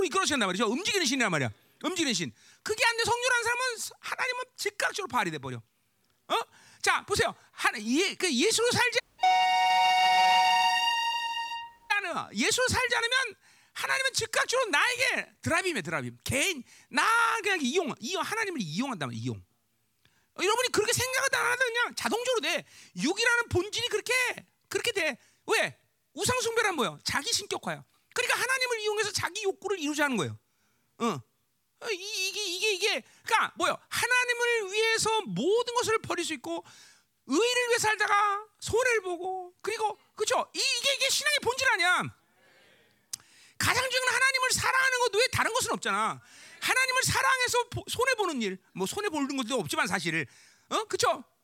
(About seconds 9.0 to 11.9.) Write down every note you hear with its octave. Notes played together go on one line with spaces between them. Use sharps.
F#5 A#5